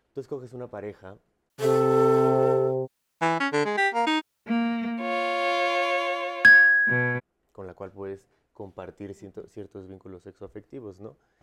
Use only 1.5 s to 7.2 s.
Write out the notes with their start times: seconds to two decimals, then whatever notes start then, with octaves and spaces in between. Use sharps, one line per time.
1.60 C3 A4
3.22 E3
3.40 C#4
3.53 D3
3.65 G#3
3.78 G4
3.94 A#3
4.07 D#4
4.46 A#3
5.01 F4 C#5
6.45 G#6
6.87 B2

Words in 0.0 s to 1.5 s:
tú escoges una pareja